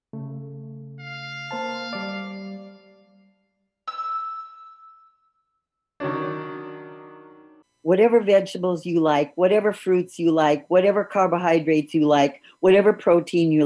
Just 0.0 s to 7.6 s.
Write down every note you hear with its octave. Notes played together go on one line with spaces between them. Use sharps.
C#3 A3
F5
A#3 C5 A5
G3 D5
E6
D#3 F#3 C#4 D4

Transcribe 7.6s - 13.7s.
whatever vegetables you like whatever fruits you like whatever carbohydrates you like whatever protein you